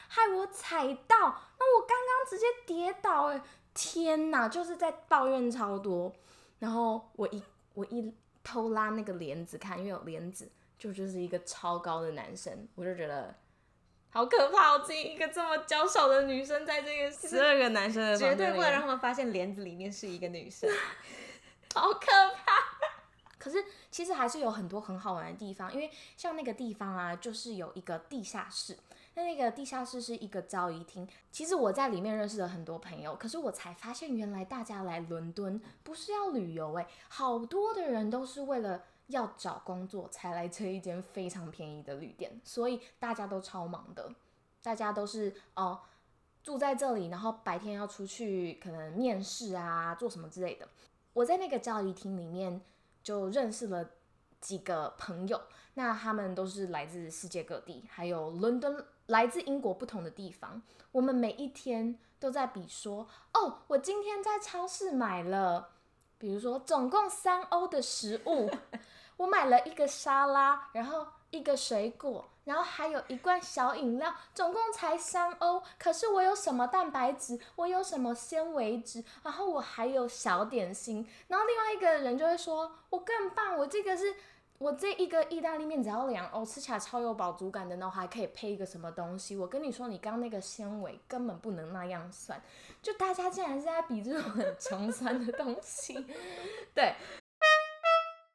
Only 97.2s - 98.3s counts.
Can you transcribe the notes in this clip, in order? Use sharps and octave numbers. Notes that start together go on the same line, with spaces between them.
D#5
E5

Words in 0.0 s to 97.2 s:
害我踩到，那我刚刚直接跌倒，哎，天哪！就是在抱怨超多。然后我一我一偷拉那个帘子看，因为有帘子，就就是一个超高的男生，我就觉得。”好可怕！我自己一个这么娇小的女生，在这个十二个男生的绝对不能让他们发现帘子里面是一个女生，好可怕！可是其实还是有很多很好玩的地方，因为像那个地方啊，就是有一个地下室，那那个地下室是一个交谊厅。其实我在里面认识了很多朋友，可是我才发现原来大家来伦敦不是要旅游诶，好多的人都是为了。要找工作才来这一间非常便宜的旅店，所以大家都超忙的，大家都是哦住在这里，然后白天要出去可能面试啊，做什么之类的。我在那个交谊厅里面就认识了几个朋友，那他们都是来自世界各地，还有伦敦、来自英国不同的地方。我们每一天都在比说，哦，我今天在超市买了，比如说总共三欧的食物。我买了一个沙拉，然后一个水果，然后还有一罐小饮料，总共才三欧。可是我有什么蛋白质，我有什么纤维质，然后我还有小点心。然后另外一个人就会说：“我更棒，我这个是我这一个意大利面只要两欧，吃起来超有饱足感的，然后还可以配一个什么东西。”我跟你说，你刚刚那个纤维根本不能那样算。就大家竟然是在比这种很穷酸的东西，对，